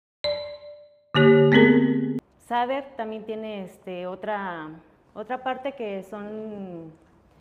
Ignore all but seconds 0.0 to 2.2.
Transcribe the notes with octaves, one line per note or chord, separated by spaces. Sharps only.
D5
D3 A#3 G4 C#5
A3 B3 C4 G#4 A#4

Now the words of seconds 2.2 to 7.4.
SADER también tiene este, otra, otra parte que son